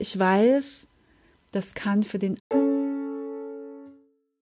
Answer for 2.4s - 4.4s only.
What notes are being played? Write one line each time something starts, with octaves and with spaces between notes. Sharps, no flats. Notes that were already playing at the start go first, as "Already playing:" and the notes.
C#4 A4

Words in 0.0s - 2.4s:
ich weiß, das kann für den